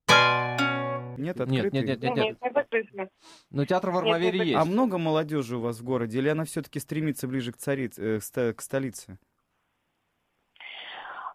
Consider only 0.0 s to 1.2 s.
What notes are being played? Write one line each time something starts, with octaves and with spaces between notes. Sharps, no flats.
B2 D5 G#5 C6 D#6 F6
C#4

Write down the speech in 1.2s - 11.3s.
нет, открытый? Нет, нет, нет, нет. нет не закрытый. Но театр в Армавире нет, есть. А много молодежи у вас в городе, или она все-таки стремится ближе к, царице, э, к столице?